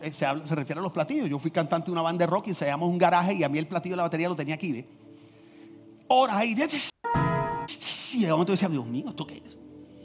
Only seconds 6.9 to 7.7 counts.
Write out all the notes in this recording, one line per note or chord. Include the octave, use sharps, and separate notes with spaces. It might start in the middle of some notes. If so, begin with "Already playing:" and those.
A#4
C#3 E3 B3 E4 G#4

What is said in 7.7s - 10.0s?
y de momento decía, Dios mío, ¿esto qué es?